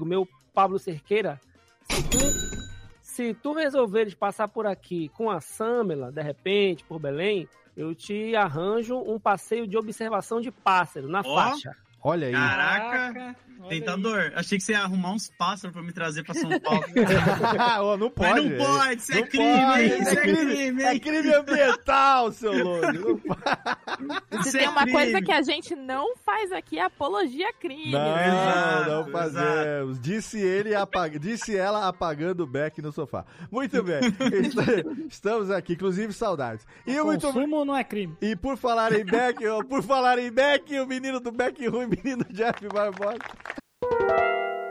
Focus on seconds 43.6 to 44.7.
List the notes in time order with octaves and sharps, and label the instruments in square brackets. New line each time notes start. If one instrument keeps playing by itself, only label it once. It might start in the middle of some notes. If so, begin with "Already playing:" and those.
[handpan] B4
A#4
G4
E5
F5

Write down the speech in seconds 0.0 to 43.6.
meu, Pablo Cerqueira. Se tu resolveres passar por aqui com a Samela, de repente, por Belém, eu te arranjo um passeio de observação de pássaro na Ó. faixa. Olha aí. Caraca, olha tentador. Achei que você ia arrumar uns pássaros pra me trazer pra São Paulo. Ô, não pode. Mas não pode, isso é Não crime, pode? Isso é crime, É crime ambiental, seu louco. Se Isso tem é uma crime. coisa que a gente não faz aqui, é apologia a crime. Não, Exato, não fazemos. Disse ele apag... disse ela apagando o Beck no sofá. Muito bem. Est- Estamos aqui, inclusive saudades. E o muito Consumo não é crime. e por falar em Beck, por falar em Beck, o menino do Beck ruim, menino Jeff Barbosa.